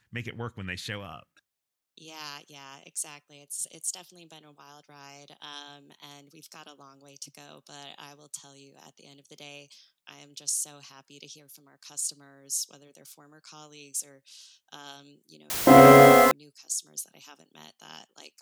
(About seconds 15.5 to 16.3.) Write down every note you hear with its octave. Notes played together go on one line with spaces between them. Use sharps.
C#3 B3 C4 E5 F5 C6